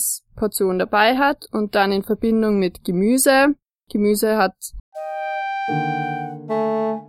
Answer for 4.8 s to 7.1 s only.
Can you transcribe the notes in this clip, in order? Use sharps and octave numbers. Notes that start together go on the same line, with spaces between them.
D#5 G5
D3 D#3 A#3 F#5
A3 G#5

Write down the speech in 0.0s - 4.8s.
Eiweißportion dabei hat und dann in Verbindung mit Gemüse, Gemüse hat